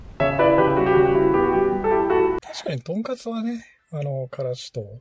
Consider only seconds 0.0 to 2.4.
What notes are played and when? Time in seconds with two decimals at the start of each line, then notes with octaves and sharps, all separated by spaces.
0.20 C#3 C#5 E5
0.39 E4 B4 D5
0.58 C#3 G4 B4
0.76 G3 F#4
0.86 G4
0.94 C#3 F#4
1.05 F#4
1.15 E4
1.34 B3 G4
1.43 F#4
1.53 G3 G4
1.72 G3
1.84 A4
1.91 E4 G4
2.10 E4 F#4 A4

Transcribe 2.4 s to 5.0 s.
確かにとんかつはね、あの、からしと